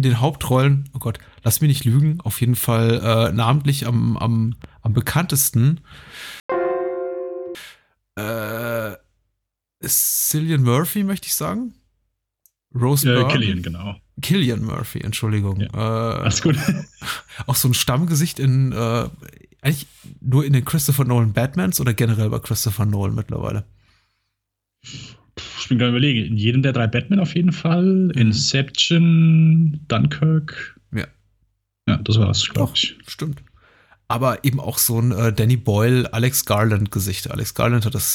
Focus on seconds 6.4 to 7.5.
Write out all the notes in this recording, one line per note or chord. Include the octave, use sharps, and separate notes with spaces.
F4 F#4 C5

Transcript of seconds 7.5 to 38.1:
Äh, Cillian Murphy, möchte ich sagen. Rose äh, Killian, genau. Killian Murphy, Entschuldigung. Ja, äh, alles gut. Auch so ein Stammgesicht in, äh, eigentlich nur in den Christopher Nolan Batmans oder generell bei Christopher Nolan mittlerweile? Ich bin gerade überlegen, in jedem der drei Batman auf jeden Fall. Mhm. Inception, Dunkirk. Ja. Ja, das war's, glaube ich. Stimmt aber eben auch so ein äh, Danny Boyle, Alex Garland Gesicht. Alex Garland hat das